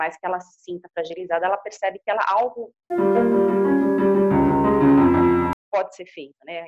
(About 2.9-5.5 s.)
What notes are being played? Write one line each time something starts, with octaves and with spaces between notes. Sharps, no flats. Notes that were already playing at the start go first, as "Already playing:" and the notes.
Already playing: F4
G3
A#3
G3
G3
C#4
G3
G3
G3
C#2
C#2
G#3
C#3
F2
F2